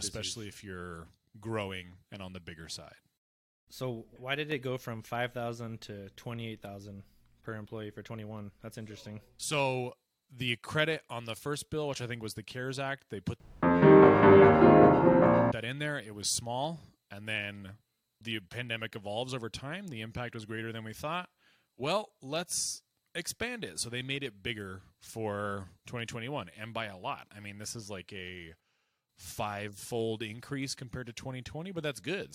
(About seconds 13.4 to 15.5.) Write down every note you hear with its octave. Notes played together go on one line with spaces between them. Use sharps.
F2
D#3 G3
G#1
G2 G3
D#2
D#3 G#3 C4 F4
C2
C3 F3 C4
A#1